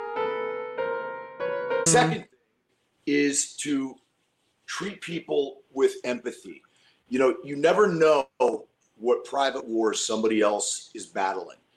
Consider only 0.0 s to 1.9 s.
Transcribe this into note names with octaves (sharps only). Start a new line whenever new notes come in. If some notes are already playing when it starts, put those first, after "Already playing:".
Already playing: G#4 A#4
A4 B4
A#4 C5
B4 C#5
A#4 C5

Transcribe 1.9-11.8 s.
second thing is to treat people with empathy. You know, you never know what private wars somebody else is battling.